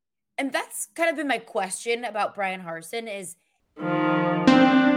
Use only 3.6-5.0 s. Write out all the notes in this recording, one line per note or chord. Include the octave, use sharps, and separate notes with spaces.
D#3 F3
C4 D4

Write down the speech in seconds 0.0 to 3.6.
And that's kind of been my question about Bryan Harsin is